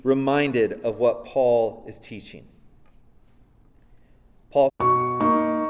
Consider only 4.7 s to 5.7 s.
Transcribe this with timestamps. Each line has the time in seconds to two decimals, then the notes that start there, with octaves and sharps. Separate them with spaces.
4.80 B2 C#6
5.20 A#3 D#4 C#6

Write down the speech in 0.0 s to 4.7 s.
reminded of what Paul is teaching. Paul